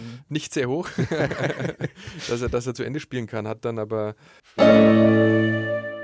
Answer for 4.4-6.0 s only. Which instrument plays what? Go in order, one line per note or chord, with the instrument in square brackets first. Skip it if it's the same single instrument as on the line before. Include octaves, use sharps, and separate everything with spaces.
[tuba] A2 [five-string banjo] A3 C#4 D#5 [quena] D5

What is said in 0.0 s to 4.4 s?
Nicht sehr hoch, dass, er, dass er zu Ende spielen kann, hat dann aber